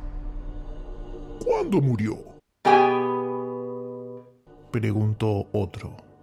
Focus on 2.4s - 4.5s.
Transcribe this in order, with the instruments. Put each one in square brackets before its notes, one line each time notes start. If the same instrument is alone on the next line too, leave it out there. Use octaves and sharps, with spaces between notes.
[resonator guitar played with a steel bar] B2 B3 G4 G#4 G5 G#5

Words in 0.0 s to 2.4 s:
¿Cuándo murió?